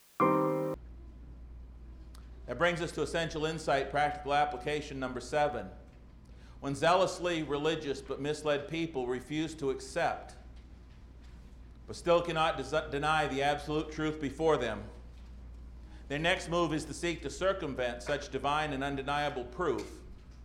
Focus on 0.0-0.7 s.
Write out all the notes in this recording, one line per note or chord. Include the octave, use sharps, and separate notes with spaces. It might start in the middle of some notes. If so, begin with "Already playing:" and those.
D#3 G3 C4 D#4 C6 D6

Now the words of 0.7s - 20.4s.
That brings us to essential insight, practical application number seven. When zealously religious but misled people refuse to accept, but still cannot des- deny the absolute truth before them, their next move is to seek to circumvent such divine and undeniable proof